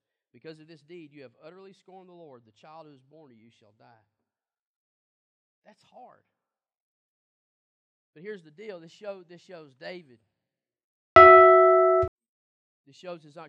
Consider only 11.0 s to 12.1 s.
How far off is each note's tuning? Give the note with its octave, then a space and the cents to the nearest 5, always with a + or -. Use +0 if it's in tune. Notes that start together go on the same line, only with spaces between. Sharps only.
F#4 +0 E5 +0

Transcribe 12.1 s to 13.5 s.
This shows his honor.